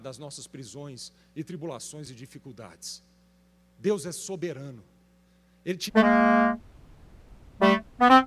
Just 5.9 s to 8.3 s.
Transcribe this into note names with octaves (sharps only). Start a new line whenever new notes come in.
A3
G#3 A#3
G3 A3
B3
C4